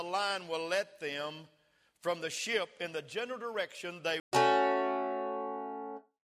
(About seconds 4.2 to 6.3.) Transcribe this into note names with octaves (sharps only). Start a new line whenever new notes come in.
A3 C#4 F#4